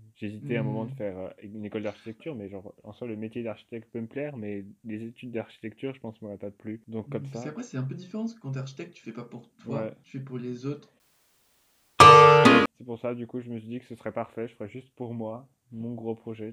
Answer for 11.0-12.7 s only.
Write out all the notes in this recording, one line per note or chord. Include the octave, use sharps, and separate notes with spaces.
D3 A4 A#4 D6 D#6
G#3 B3 C#4 F4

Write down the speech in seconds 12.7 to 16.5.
C'est pour ça, du coup, je me suis dit que ce serait parfait. Je ferais juste pour moi mon gros projet.